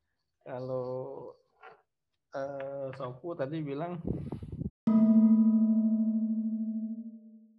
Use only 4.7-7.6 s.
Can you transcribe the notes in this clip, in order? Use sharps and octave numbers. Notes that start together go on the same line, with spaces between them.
A3 A#3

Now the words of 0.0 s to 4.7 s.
kalau eh, Sofu tadi bilang